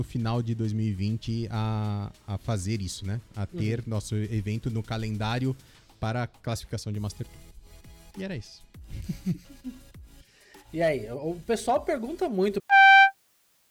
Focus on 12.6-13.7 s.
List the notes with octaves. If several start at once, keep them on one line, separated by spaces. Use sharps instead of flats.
G5